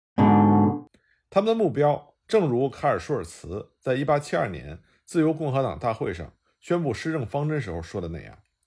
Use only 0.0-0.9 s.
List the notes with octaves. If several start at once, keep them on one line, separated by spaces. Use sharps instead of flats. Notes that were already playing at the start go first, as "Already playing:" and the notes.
G#2 B2 D3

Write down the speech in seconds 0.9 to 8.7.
他们的目标，正如卡尔舒尔茨在1872年自由共和党大会上。宣布施政方针时候说的那样，